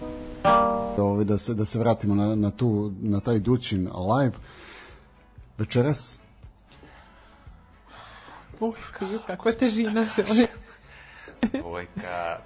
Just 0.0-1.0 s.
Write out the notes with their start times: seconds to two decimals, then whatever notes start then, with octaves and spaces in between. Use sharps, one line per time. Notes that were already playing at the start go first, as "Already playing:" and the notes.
Already playing: B3 D#4
0.44 G3 A#3